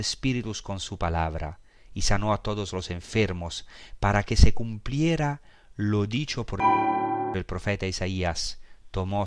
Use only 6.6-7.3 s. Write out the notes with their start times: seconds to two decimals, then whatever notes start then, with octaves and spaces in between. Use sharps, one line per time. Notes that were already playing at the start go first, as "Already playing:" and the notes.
Already playing: D2 A2 G5 B5
6.70 F#3